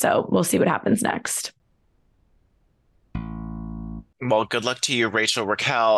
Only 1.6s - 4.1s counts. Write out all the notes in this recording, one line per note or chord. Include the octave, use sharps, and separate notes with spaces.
A1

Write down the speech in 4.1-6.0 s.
Well, good luck to you, Rachel Raquel.